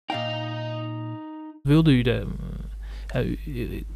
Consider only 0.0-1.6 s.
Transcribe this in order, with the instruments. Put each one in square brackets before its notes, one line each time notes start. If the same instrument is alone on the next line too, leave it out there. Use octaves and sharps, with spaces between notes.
[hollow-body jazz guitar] A#2 F5 G5 [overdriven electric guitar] D#4 D#5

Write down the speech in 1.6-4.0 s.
wilde u? U-